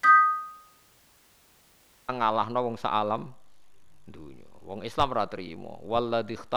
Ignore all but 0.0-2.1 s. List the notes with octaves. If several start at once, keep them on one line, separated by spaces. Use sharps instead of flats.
D#6 G6 B6